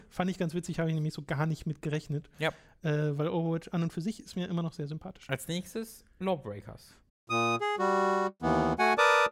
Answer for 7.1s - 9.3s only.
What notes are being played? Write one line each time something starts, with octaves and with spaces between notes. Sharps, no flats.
A#2 D#6
G#4
G3 F#4
D#2 E3 B3
A3 F#4 F#5 G#5
A#4 B4 D5 A5 D6 D#6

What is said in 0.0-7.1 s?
Fand ich ganz witzig, habe ich nämlich so gar nicht mit gerechnet. Ja. Äh, weil Overwatch an und für sich ist mir immer noch sehr sympathisch. Als nächstes Lawbreakers.